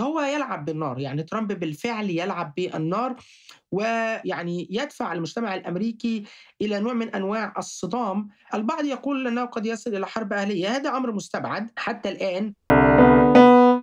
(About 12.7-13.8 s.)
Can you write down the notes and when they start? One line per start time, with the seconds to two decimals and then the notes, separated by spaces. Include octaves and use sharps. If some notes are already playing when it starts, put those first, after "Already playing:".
Already playing: C2 D3
12.98 B3
13.35 B3